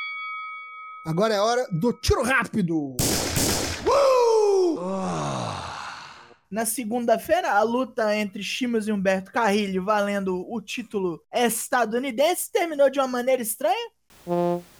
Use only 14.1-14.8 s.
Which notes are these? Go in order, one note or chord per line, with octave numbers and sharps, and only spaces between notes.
F3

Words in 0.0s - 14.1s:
Agora é hora do tiro rápido! Na segunda-feira, a luta entre Chimos e Humberto Carrilho valendo o título estadunidense terminou de uma maneira estranha.